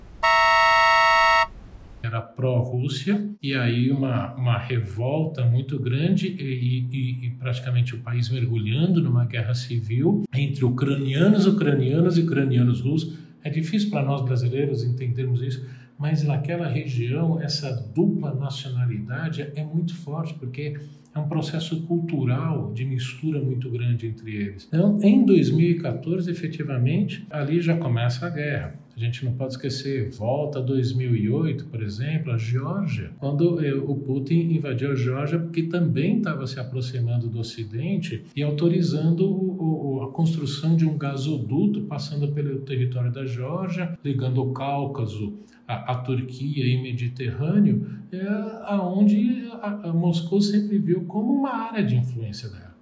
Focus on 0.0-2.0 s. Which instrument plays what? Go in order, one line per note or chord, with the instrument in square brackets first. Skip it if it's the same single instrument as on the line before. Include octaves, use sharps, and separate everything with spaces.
[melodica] E5 A#5 C#6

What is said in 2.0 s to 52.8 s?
era pró-Rússia e aí uma, uma revolta muito grande e, e, e, praticamente o país mergulhando numa guerra civil entre ucranianos, ucranianos e ucranianos russos. É difícil para nós brasileiros entendermos isso, mas naquela região essa dupla nacionalidade é muito forte porque é um processo cultural de mistura muito grande entre eles. Então, em 2014, efetivamente, ali já começa a guerra. A gente não pode esquecer, volta 2008, por exemplo, a Geórgia, quando eh, o Putin invadiu a Geórgia, porque também estava se aproximando do Ocidente e autorizando o, a construção de um gasoduto passando pelo território da Geórgia, ligando o Cáucaso a, Turquia e Mediterrâneo, é aonde a Moscou sempre viu como uma área de influência dela.